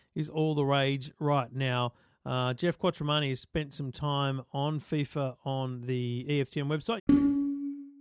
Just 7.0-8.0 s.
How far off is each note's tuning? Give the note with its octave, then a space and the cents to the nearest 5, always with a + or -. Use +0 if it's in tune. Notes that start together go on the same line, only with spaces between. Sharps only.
C#4 +30